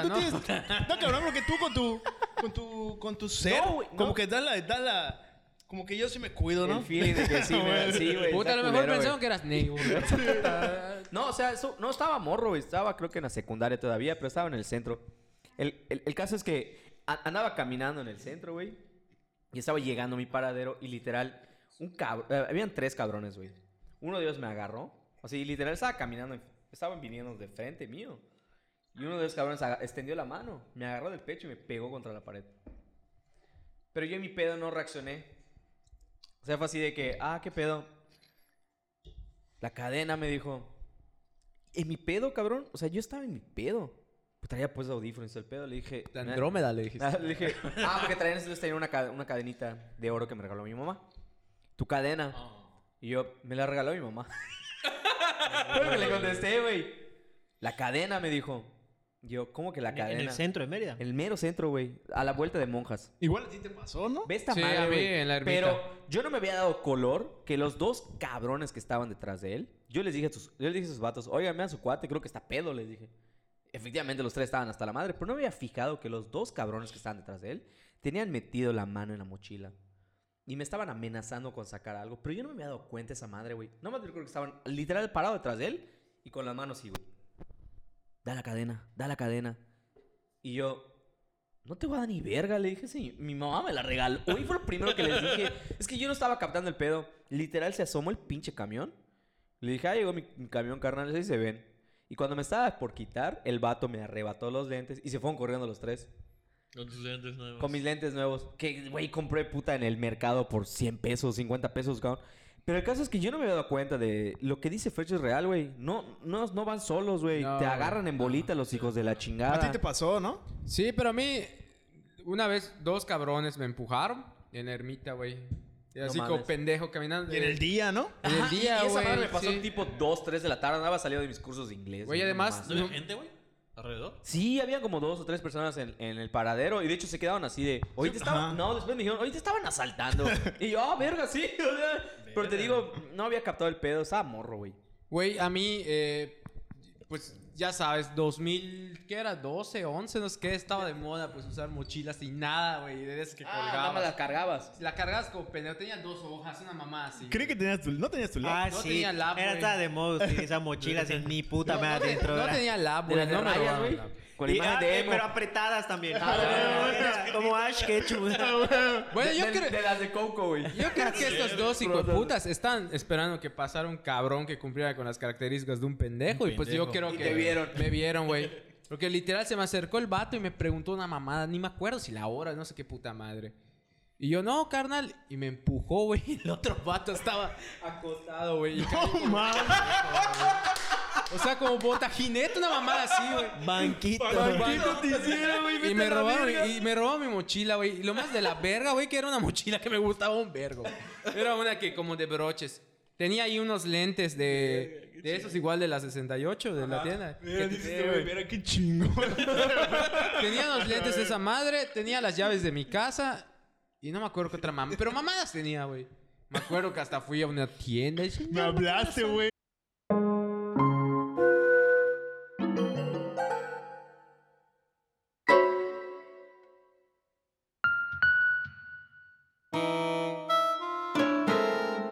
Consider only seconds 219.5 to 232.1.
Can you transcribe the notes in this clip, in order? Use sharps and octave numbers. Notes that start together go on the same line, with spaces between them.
G#3
C#3 C6
F4 B4
G3 B3 D#4 E4
F#3 A#4 C5 C#6 G7
D3 B4 C#5 F7
G3 E4 C5
C5 F5 G5 G#5 G6
A#4 B4 G#5 A5 F#6
F#4 C5 C#5 E5 B5
F6
F#6
E3 D#4
E5
F4
D4 E4 C#5
G#3 A3 C4 A#4 E5